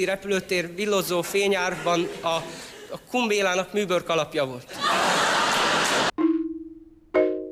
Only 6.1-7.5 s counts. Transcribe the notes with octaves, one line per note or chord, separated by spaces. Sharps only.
D#4 E4
D#4 F#4 A#4 C5 D#5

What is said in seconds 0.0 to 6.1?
repülőtér villozó fényárban a, a Kumbélának műbörkalapja volt.